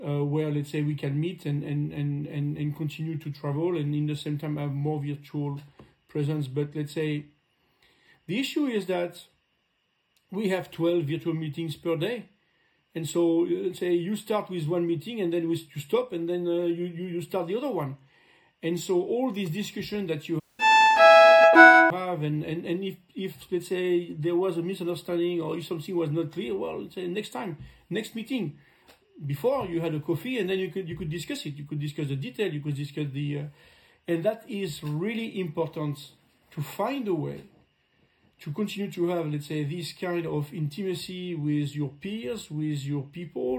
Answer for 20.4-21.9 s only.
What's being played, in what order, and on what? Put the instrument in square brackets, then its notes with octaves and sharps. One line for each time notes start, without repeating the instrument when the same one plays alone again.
[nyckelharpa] A5
E5 G#5
E4 F#5